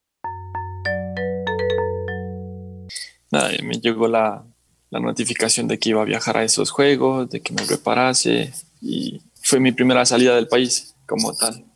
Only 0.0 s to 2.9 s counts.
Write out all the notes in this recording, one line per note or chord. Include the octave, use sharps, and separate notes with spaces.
F#2
F#2
F#3 D5
F#3 B4
F#2 A4
B4
A4
F#2
F#3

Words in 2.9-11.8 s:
nada, me llegó la, la notificación de que iba a viajar a esos juegos, de que me preparase y fue mi primera salida del país como tal.